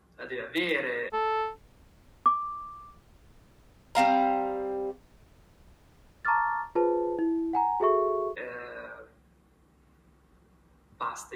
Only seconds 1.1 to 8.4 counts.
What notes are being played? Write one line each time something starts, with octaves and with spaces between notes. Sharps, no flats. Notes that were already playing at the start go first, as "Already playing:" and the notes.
A4
D6
G3 C4 F5 A#5
A5 A#5 C#6 D6 F6 A6
F4 G#4 B4 C5 A5
E4
F#5 G#5 A#5
F#4 G#4 A4 E5 C#6